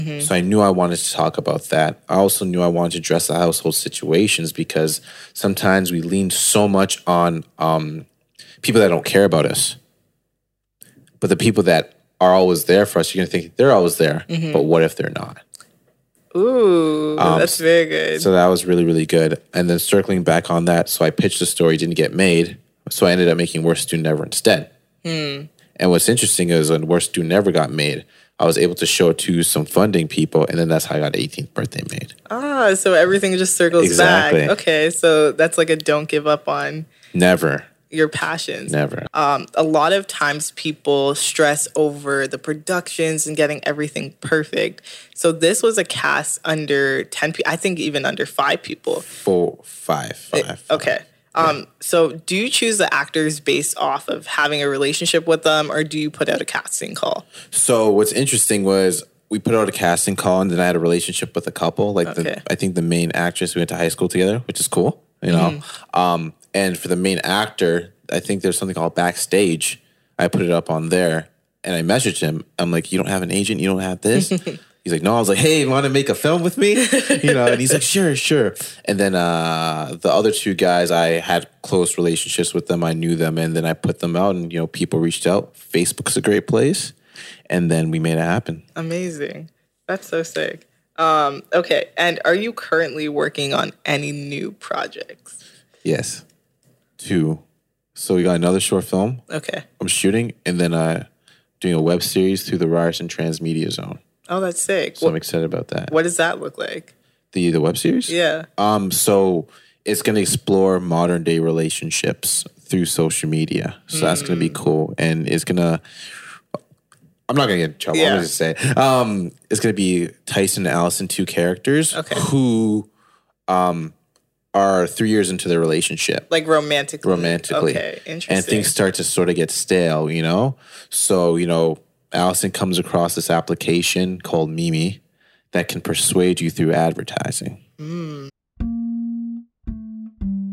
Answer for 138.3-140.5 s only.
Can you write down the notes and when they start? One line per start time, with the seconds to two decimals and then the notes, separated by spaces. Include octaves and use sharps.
138.60 A#3
139.67 A3
140.21 G3